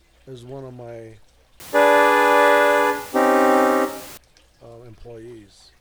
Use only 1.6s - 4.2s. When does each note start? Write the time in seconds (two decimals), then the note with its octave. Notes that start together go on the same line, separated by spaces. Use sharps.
1.74 D4 G#4 B4 D5
3.14 C4 C#4 D#4 G4